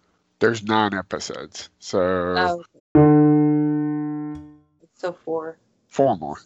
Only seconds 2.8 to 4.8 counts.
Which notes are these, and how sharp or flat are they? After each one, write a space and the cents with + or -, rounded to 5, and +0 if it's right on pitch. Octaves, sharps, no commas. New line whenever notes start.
D3 +35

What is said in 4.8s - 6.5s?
so four. four more.